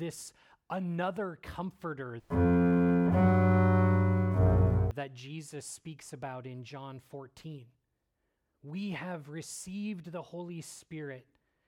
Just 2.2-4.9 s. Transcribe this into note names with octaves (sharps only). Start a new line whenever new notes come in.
F2
G2 F#3
A#1 F#2